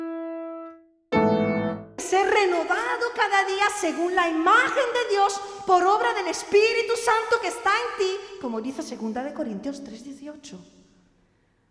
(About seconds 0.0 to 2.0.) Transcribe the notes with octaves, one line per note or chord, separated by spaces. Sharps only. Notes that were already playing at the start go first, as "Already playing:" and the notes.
Already playing: E4
A1 G#2 E3 B3 A4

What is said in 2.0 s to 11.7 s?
ser renovado cada día según la imagen de Dios por obra del Espíritu Santo que está en ti, como dice 2 Corintios 3:18.